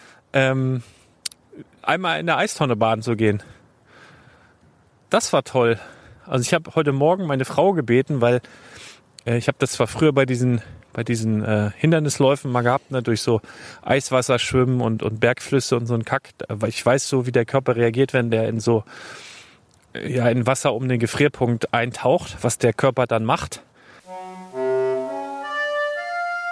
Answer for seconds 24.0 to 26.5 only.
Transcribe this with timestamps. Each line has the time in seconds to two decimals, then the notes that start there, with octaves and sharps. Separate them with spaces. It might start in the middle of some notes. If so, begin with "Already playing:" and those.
24.06 F#3
24.52 C3
25.06 C#4
25.43 D5
25.96 F5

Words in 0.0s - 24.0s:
ähm, einmal in der Eistonne baden zu gehen. Das war toll. Also ich habe heute Morgen meine Frau gebeten, weil äh, ich habe das zwar früher bei diesen bei diesen äh, Hindernisläufen mal gehabt, ne, durch so Eiswasser schwimmen und, und Bergflüsse und so ein Kack, weil ich weiß so, wie der Körper reagiert, wenn der in so ja in Wasser um den Gefrierpunkt eintaucht, was der Körper dann macht.